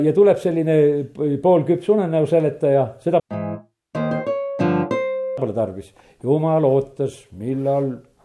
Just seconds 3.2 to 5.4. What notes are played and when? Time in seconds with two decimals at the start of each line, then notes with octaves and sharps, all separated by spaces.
3.31 G#2 E3
3.95 D#2 D#3 C5
4.11 C5
4.26 C#5
4.59 G2 D3 F3
4.91 C5